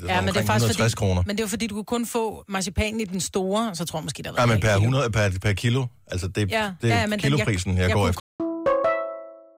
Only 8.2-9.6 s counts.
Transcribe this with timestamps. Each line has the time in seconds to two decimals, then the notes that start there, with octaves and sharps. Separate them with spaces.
8.40 E4
8.66 C5 C#5
8.84 E5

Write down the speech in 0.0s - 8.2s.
Det er, Ja, men det er faktisk 160 fordi, kroner. Men det er jo fordi, du kunne kun få marcipanen i den store, så tror jeg måske, der var Ja, men en per, kilo. 100, per, per kilo. Altså, det, Ja, det er ja, men den- kiloprisen, jeg, jeg, jeg går kunne efter.